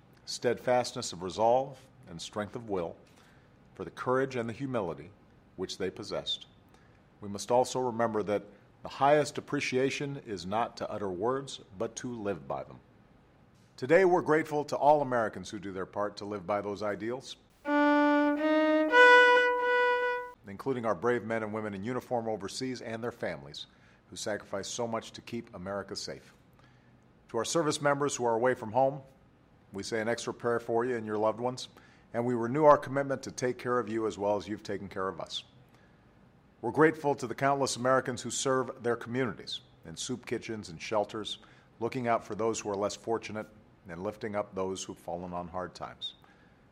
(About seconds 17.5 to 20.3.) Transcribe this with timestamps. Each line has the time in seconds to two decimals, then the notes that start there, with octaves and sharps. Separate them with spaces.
17.68 D4
18.39 D#4
18.92 B4
19.61 B4